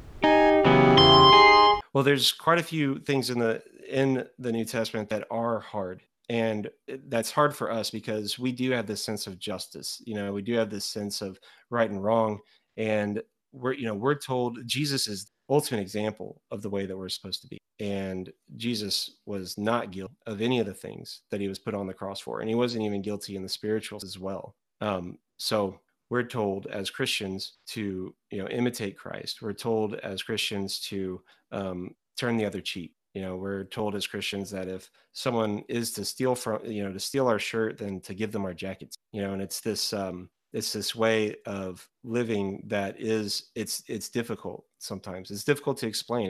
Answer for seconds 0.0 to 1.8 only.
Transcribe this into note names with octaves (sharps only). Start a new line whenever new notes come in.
D#4 G4 G#5
C#3 E3 F#3 B3
E2 C6
D#4 G#4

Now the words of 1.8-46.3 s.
Well, there's quite a few things in the in the New Testament that are hard and that's hard for us because we do have this sense of justice you know we do have this sense of right and wrong and we're you know we're told jesus is ultimate example of the way that we're supposed to be. And jesus was not guilty of any of the things that he was put on the cross for and he wasn't even guilty in the spirituals as well. Um, so we're told as christians to you know imitate christ. We're told as christians to um, turn the other cheek. You know we're told as christians that if someone is to steal from you know to steal our shirt then to give them our jackets. You know and it's this um it's this way of living that is it's it's difficult sometimes. It's difficult to explain.